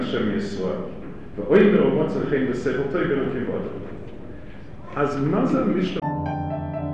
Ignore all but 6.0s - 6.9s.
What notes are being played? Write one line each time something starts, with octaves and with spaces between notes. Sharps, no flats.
F1 E2 D3 A5
G5
E5
D3 E5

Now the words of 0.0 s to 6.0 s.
השם ישראל. ואוי מרומות צריכים טוב ונקים ועוד. אז מה זה המשנה